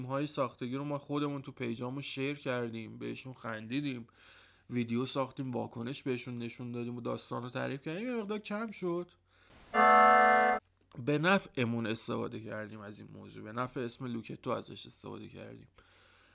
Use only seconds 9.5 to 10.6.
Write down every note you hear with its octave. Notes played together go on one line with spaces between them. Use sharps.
A3 B3 D5 F5